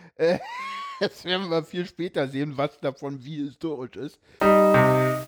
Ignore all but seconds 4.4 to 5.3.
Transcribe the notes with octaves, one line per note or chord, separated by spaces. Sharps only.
G3 D#4
C3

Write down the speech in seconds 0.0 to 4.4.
äh, das werden wir viel später sehen, was davon wie historisch ist.